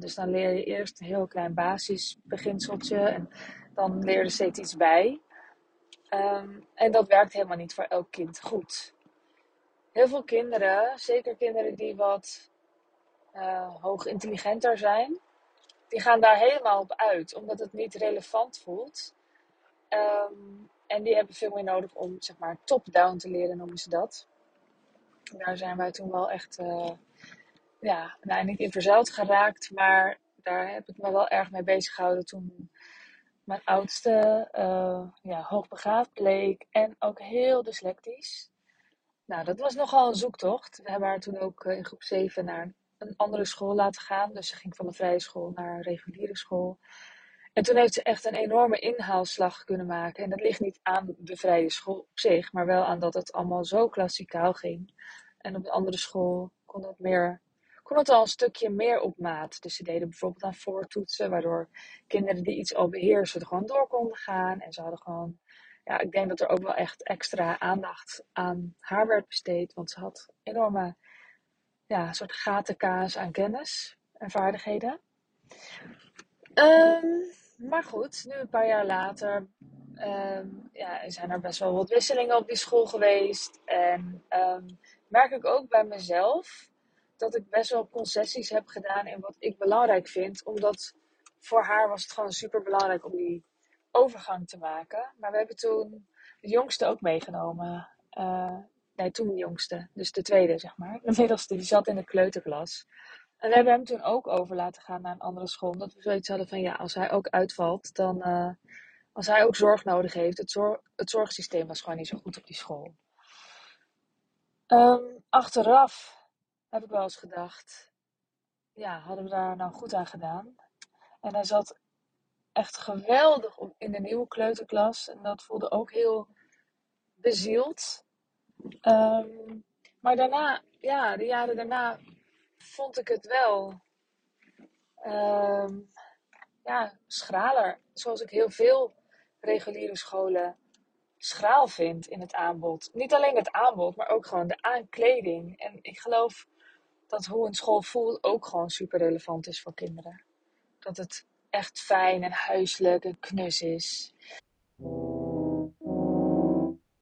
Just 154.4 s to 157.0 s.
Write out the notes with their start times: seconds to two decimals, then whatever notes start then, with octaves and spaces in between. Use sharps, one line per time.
154.79 E2 C3 E3
155.31 D#4
155.82 E2 D#3 F#3 C4 D#4
156.35 E4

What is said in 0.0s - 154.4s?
Dus dan leer je eerst een heel klein basisbeginseltje en dan leer je steeds iets bij. Um, en dat werkt helemaal niet voor elk kind goed heel veel kinderen, zeker kinderen die wat uh, hoog intelligenter zijn, die gaan daar helemaal op uit, omdat het niet relevant voelt. Um, en die hebben veel meer nodig om, zeg maar, top-down te leren, noemen ze dat. Daar zijn wij toen wel echt, uh, ja, nou, niet in verzeild geraakt, maar daar heb ik me wel erg mee bezig gehouden toen mijn oudste uh, ja, hoogbegaafd bleek en ook heel dyslectisch. Nou, dat was nogal een zoektocht. We hebben haar toen ook eh, in groep 7 naar een andere school laten gaan. Dus ze ging van de vrije school naar een reguliere school. En toen heeft ze echt een enorme inhaalslag kunnen maken. En dat ligt niet aan de vrije school op zich, maar wel aan dat het allemaal zo klassikaal ging. En op de andere school kon het, meer, kon het al een stukje meer op maat. Dus ze deden bijvoorbeeld aan voortoetsen, waardoor kinderen die iets al beheersen er gewoon door konden gaan. En ze hadden gewoon ja, ik denk dat er ook wel echt extra aandacht aan haar werd besteed. Want ze had enorme ja, soort gatenkaas aan kennis en vaardigheden. Um, maar goed, nu een paar jaar later um, ja, zijn er best wel wat wisselingen op die school geweest. En um, merk ik ook bij mezelf dat ik best wel concessies heb gedaan in wat ik belangrijk vind. Omdat voor haar was het gewoon super belangrijk om die overgang te maken. Maar we hebben toen de jongste ook meegenomen. Uh, nee, toen de jongste. Dus de tweede, zeg maar. De middelste, die zat in de kleuterklas. En we hebben hem toen ook over laten gaan naar een andere school. Omdat we zoiets hadden van, ja, als hij ook uitvalt, dan uh, als hij ook zorg nodig heeft. Het, het zorgsysteem was gewoon niet zo goed op die school. Ehm, achteraf heb ik wel eens gedacht, ja, hadden we daar nou goed aan gedaan? En hij zat echt geweldig in de nieuwe kleuterklas. En dat voelde ook heel bezield. Ehm, maar daarna, ja, de jaren daarna vond ik het wel ehm, ja, schraler. Zoals ik heel veel reguliere scholen schraal vind in het aanbod. Niet alleen het aanbod, maar ook gewoon de aankleding. En ik geloof dat hoe een school voelt ook gewoon super relevant is voor kinderen. Dat het echt fijn en huiselijk en knus is.